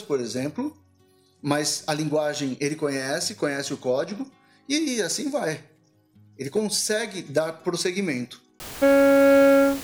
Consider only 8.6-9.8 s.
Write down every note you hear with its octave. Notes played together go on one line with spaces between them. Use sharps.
C#4